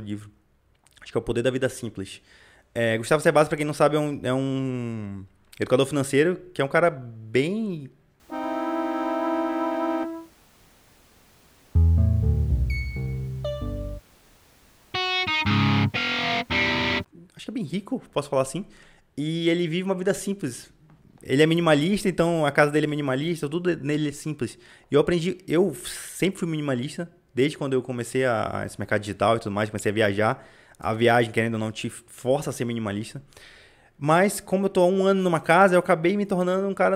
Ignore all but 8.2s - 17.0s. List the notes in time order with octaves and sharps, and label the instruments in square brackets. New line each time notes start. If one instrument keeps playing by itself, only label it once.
[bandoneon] C4 D#4 [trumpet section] E4
[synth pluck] E2
A2
D2
B1
C#7
C2
D5
G1
[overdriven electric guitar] F#4
D#4
G#2 C#3
B3 F5
E2 G3